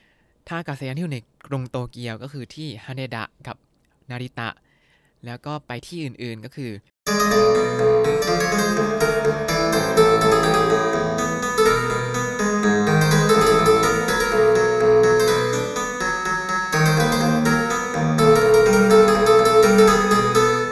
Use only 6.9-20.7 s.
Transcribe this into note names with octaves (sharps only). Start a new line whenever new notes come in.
G#3 D5
D#5
B1 D5
B2
B1
D3
D5
F3
C#5
G#3
C5
D2
D2 A#4
D2
E3 D5
A1 C5
A1 A4
A1 A4
G#4
A1 G4
G#4
A2
E2
B3
B3
A4
B2 A#4
B2
B3
G#3
G#2
D#3
C5
G#3 B4
A4
A1
G#4
A4
A1
A4
B3 A#4
F#3 B4
A#4
B1
F#3
B1
F#3
C5
B2 B4
D4
B3
F#3
F#3
F#3
D#3 C#5
C5
D#2 B4
C5
D#2
F#3 A#4
B3
D#2
B1 A4
A#4
B1
A#4
G3
A#4
B1 A4
G#4
B1
A4
B1
A4
G3 A#4
A4
B3 G#4
B2 G#4
B3 A4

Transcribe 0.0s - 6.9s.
ท่าอากาศยานที่อยู่ในกรุงโตเกียวก็คือที่ฮาเนดะกับนาริตะแล้วก็ไปที่อื่นๆก็คือ